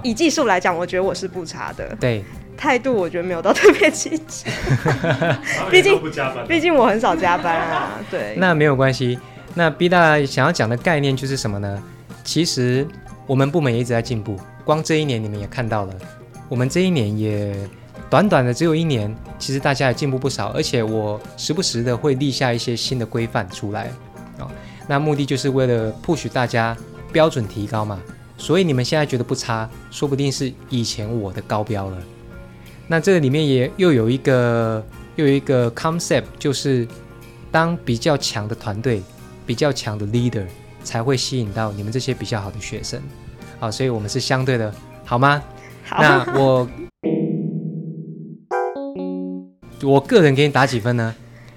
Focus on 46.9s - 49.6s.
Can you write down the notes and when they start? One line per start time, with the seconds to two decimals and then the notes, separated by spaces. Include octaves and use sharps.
47.04 D#3 E3 G3 G#3 A#3
48.51 F#4 G#4 B4 F5 G5
48.76 C#4
48.96 F#3 C#4